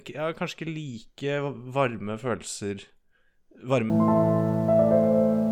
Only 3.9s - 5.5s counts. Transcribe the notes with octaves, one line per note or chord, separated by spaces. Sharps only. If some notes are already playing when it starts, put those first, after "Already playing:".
Already playing: A2 E3 A3
C6
E5 A5
E5
D5
C5 E5